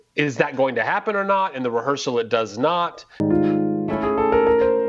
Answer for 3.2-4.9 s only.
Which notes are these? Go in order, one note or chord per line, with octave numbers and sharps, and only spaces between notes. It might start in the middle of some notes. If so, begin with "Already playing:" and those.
Already playing: G#2 D#3 G3
F4
A3 C#4 E4
G#4
A4
A#4
A#4
C5